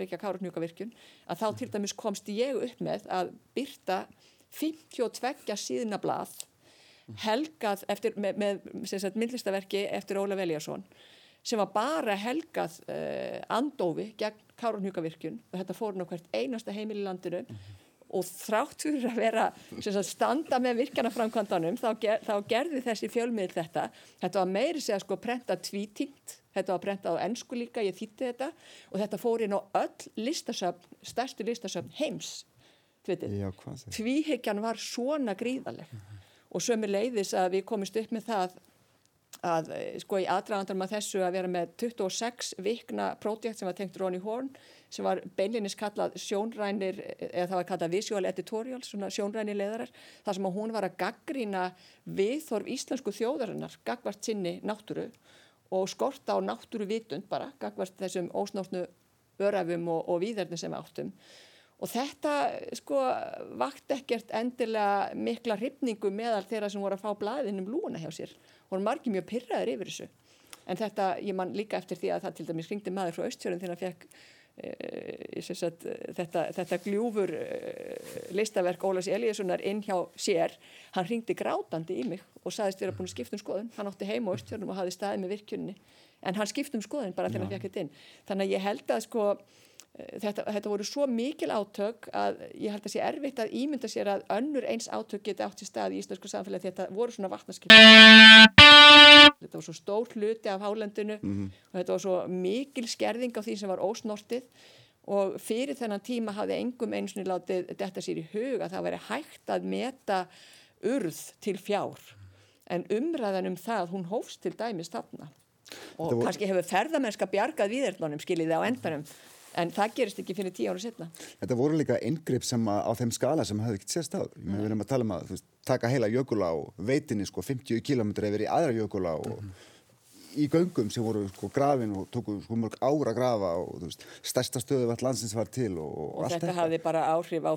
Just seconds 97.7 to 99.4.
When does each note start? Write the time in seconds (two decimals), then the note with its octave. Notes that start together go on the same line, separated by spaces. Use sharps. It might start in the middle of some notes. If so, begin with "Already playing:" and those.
Already playing: A3
98.59 D4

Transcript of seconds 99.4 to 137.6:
þetta var svo stór hluti af hálendinu mm -hmm. og þetta var svo mikil skerðing á því sem var ósnortið. Og fyrir þennan tíma hafði engum eins og látið þetta sér í hug að það veri hægt að meta urð til fjár. En umræðan um það hún hófst til dæmis þarna. Og voru... kannski hefur ferðamennska bjargað viðerlunum skiljiði á endanum en það gerist ekki fyrir tíu ára setna. Þetta voru líka yngripp sem að, á þeim skala sem hafði ekkert sérst á. Við erum að tala um að veist, taka heila jökula á veitinni sko 50 km yfir í aðra jökula og mm -hmm í göngum sem voru sko grafin og tóku sko mörg ára að grafa og þú veist, stærsta stöðu vall landsins var til og, og, og þetta hafði bara áhrif á